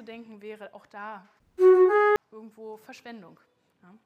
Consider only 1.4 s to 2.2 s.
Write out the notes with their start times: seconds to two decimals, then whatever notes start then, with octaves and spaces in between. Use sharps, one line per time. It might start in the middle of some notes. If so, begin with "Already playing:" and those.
1.59 F#4
1.73 F#4
1.87 G#4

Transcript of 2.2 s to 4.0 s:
irgendwo Verschwendung.